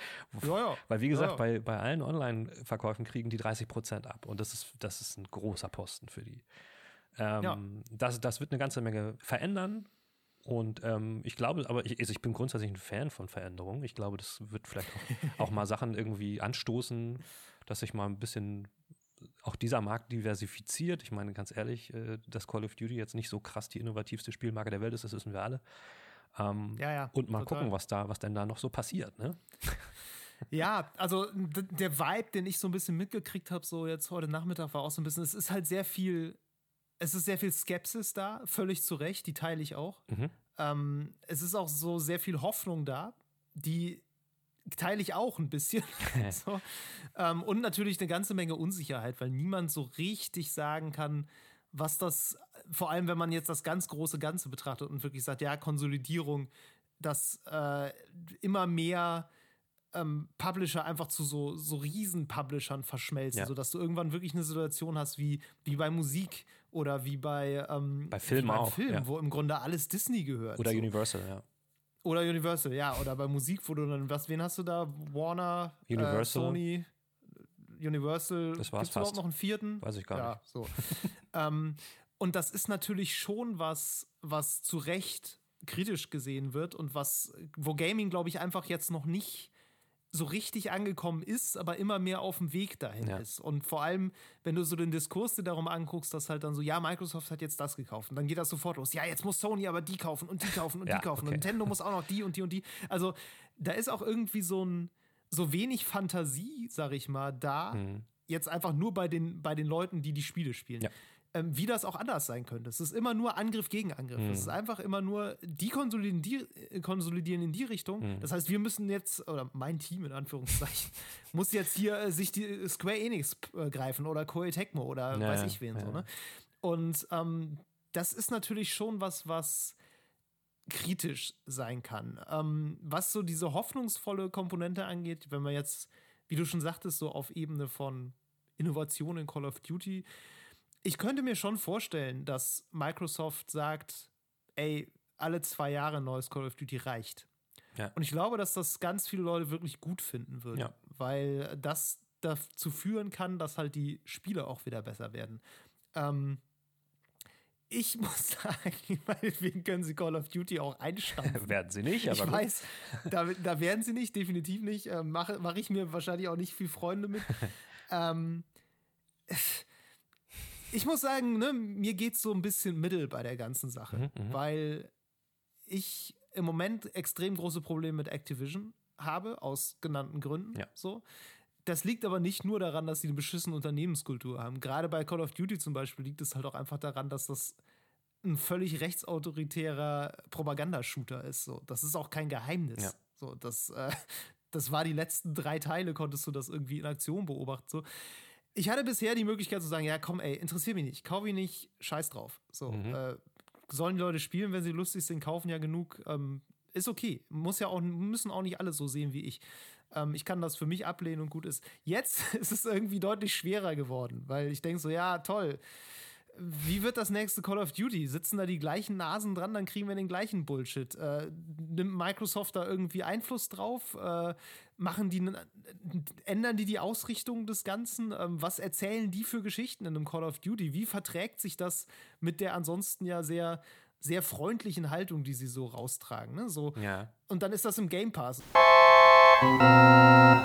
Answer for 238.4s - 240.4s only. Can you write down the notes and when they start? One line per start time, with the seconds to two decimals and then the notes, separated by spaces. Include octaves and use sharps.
238.55 C5 E5 G#5 A5 C6 C#6
239.42 C3 B5
239.60 B2 C4 F5 A#5 E6